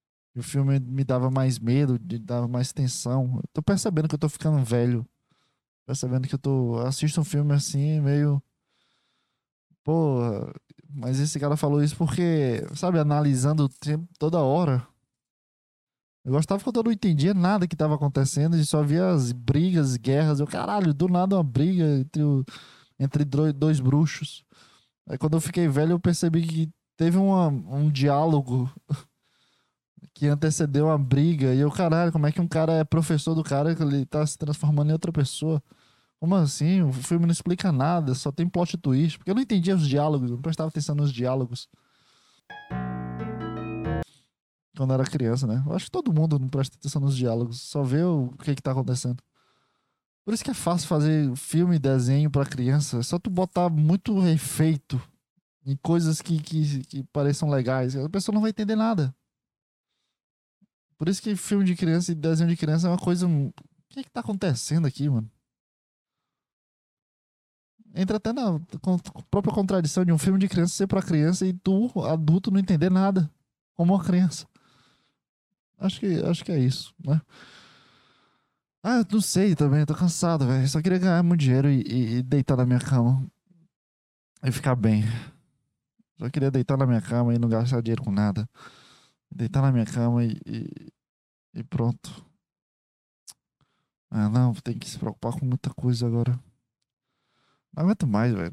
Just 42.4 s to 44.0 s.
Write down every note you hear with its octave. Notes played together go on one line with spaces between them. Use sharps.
G#5
B1
A3
E4
D#5
D#2